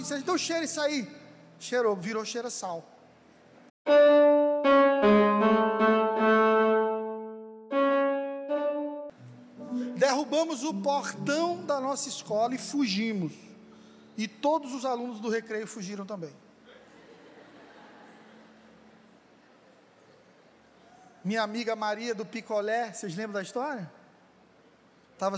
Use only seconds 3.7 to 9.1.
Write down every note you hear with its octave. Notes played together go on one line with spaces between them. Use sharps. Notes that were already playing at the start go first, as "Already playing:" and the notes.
D4
C#4
G#3
A3
A3
A3
C#4
D4